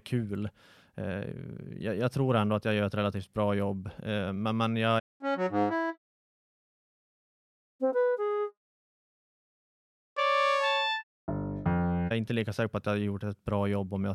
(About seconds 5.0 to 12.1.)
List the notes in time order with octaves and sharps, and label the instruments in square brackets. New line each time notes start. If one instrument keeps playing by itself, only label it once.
[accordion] C#4
F#3
G#2
E4
[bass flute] C4
B4
G#4
[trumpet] C#5 [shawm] D5
[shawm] A5
[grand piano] G1
F2